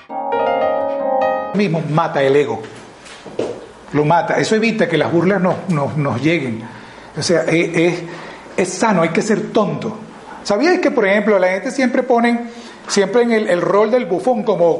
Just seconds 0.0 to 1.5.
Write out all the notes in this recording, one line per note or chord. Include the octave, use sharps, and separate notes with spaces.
D#3 A#3 C#4
C3 A#4
D#5
F5
D#3 A#3 C#4
D#5
C#3
G#3 C4 D#4
C#3 D#5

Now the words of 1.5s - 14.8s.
mismos mata el ego. Lo mata. Eso evita que las burlas nos, nos, lleguen. O sea, es, es, es sano, hay que ser tonto. ¿Sabíais que, por ejemplo, la gente siempre pone siempre en el, rol del bufón como,